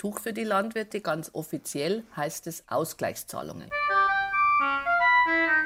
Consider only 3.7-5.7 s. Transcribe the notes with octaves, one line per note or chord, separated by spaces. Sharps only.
D5
G4
G5
D6
C#4
F5
B5
E4
D#4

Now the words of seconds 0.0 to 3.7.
Tuch für die Landwirte. Ganz offiziell heißt es Ausgleichszahlungen.